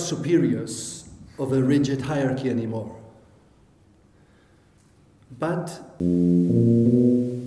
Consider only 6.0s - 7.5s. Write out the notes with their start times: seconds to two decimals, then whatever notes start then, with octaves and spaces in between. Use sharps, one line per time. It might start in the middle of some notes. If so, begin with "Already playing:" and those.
Already playing: F2
6.49 A#2
6.86 B2